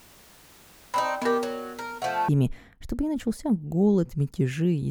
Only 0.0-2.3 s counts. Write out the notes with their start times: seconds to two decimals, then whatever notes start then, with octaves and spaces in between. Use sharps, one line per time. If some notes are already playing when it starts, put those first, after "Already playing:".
0.94 C4 D4 D#4 B5
1.22 D#3 B3 G4 A#4
1.43 F#3
1.79 A#4
2.02 F3 A3 F#5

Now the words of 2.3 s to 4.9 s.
ими, чтобы не начался голод, мятежи и